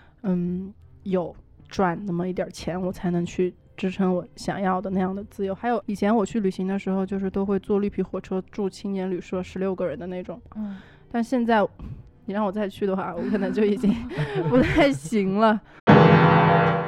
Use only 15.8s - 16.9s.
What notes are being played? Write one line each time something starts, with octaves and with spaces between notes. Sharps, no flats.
G#1 C#2 G2 E3 G#3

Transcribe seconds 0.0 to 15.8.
嗯有。赚那么一点钱，我才能去支撑我想要的那样的自由。还有以前我去旅行的时候，就是都会坐绿皮火车住青年旅社，十六个人的那种。嗯，但现在你让我再去的话，我可能就已经不太行了。